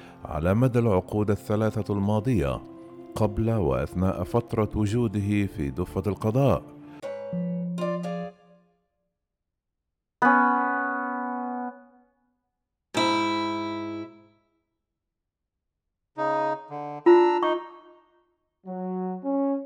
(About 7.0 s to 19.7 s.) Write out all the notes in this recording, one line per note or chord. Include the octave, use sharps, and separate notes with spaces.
G#2 B4 C#5
F3
F4 D5
G#4 D5 F5
B3 C#4
G#2 E4
C#3 D#4
D3
D4 F4 A#5 E6
D#4 C#6
F#3
C#4